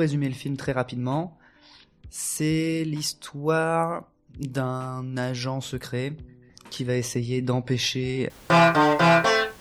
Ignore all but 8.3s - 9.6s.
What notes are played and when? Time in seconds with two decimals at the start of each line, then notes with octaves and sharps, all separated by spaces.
8.50 C3 E3
8.75 D3
8.99 C3 E3
9.24 A3 C4